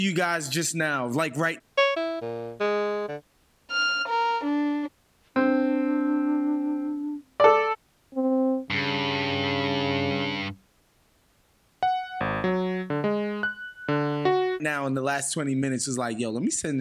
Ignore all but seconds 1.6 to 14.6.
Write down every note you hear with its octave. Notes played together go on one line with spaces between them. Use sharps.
C#5
E4
A#2
G#3
D3
F6
A#4
D4
C4 D4
A4 D5
C4
G2 C#3
F#5
G#1
F#3
D3
G#3
F#6
D3
F#4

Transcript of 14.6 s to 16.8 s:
now in the last twenty minutes, was like, yo, let me send